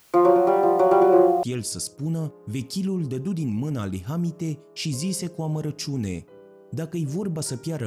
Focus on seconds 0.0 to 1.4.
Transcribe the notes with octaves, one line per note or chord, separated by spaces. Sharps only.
F3
F#3
F#3
G3
F3
F#3
G3
F#3
F3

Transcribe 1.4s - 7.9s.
el să spună, vechilul dădu din mâna lui Hamite și zise cu amărăciune Dacă-i vorba să piară